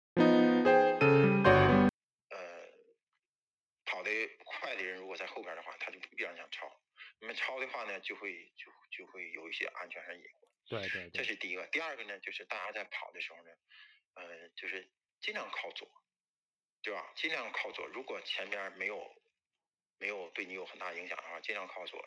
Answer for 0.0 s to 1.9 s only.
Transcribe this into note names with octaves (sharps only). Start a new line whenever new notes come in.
F3 B3 D#4
G#4 C5 G5
C#3 A4 D#7
G3
G1 F#4 C#5 D5 C6 G6
G3 B3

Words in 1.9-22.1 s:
呃。跑得快的人如果在后边的话，他就必然想超。那么超的话呢，就会就就会有一些安全上隐患。对对，这是第一个。第二个呢，就是大家在跑的时候呢，呃，就是尽量靠左，对吧？尽量靠左。如果前边没有没有对你有很大影响的话，尽量靠左。